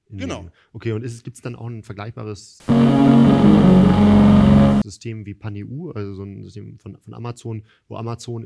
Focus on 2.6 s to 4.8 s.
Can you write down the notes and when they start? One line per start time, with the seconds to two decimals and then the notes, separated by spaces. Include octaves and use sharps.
2.69 C#3 A#3
2.89 C#4
2.98 C#3
3.08 A#3
3.26 F#1 G#3
3.45 D#3
3.55 F#1
3.64 F#3
3.82 F#2 G#3
4.11 F#1
4.40 C#2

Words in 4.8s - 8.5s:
System wie PanEU, also so ein System von, von Amazon, wo Amazon